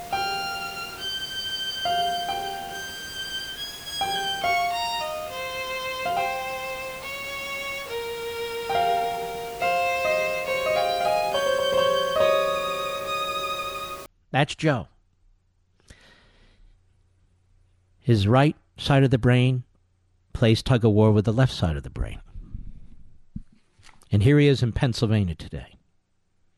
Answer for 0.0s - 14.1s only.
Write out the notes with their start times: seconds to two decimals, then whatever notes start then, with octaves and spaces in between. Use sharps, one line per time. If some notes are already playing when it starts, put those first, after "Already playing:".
Already playing: F5
0.13 G5 F6
0.99 G6
1.85 F5
2.29 G5
2.71 G6
3.57 G#6
3.86 G#6
4.01 G5
4.15 G6
4.44 F5 C#6
4.73 A#5
5.01 D#5
5.30 C5
6.05 F5
6.16 C5 G5
7.03 C#5
7.89 A#4
8.69 G5
8.75 F5
9.61 C5 F5
10.05 D#5
10.47 C5 C#5
10.66 D#5
10.76 F5 G5
11.00 F5
11.05 D#5 G#5
11.34 C#5 G6
11.46 C5
11.59 C#5
11.73 C5
11.78 C#5
12.16 D#5
12.20 C#5 D#6
13.06 D#6